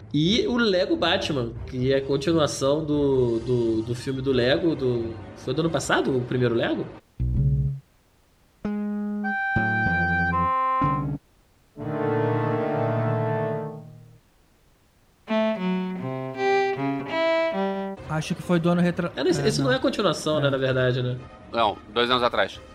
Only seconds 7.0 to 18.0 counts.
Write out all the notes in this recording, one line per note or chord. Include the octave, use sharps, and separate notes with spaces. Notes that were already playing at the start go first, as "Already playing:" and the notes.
B1
C#3 G#3
G#3
G5
A2 F#3
F2 E3 F3
C4
C2 D3 C#4
A#2 D3 D#3 A3
A3
F#3
C3
G4
C#3
E4
G3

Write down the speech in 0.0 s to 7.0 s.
E o Lego Batman, que é a continuação do, do, do filme do Lego, do... Foi do ano passado o primeiro Lego?